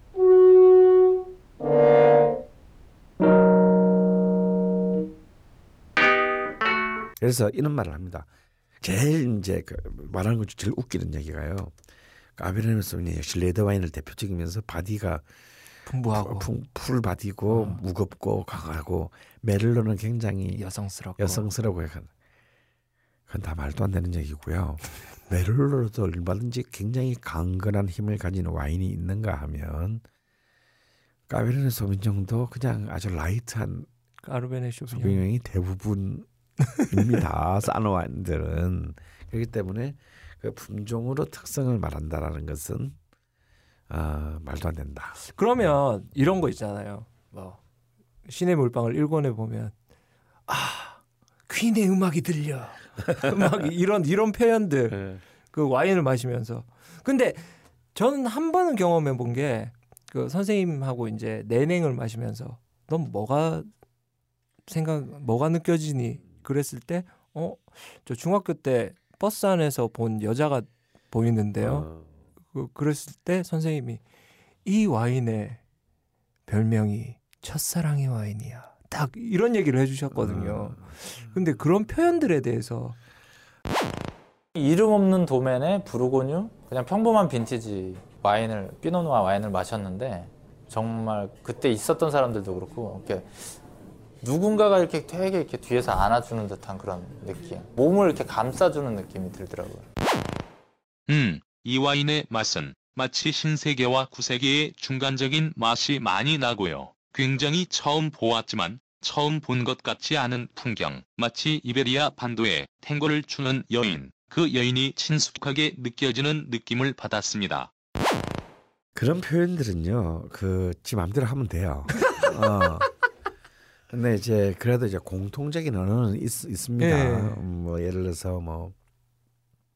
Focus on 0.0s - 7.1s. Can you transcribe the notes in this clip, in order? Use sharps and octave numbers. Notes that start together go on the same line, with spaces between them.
F#4
D3 D#3 A#3 B3 C5 D5
F#3 D#4 A#4
B3 D#4 G4
A3 F#4